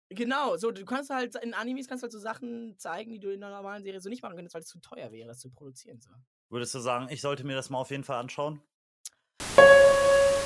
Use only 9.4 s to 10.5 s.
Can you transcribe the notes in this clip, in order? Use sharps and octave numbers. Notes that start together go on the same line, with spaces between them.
C#5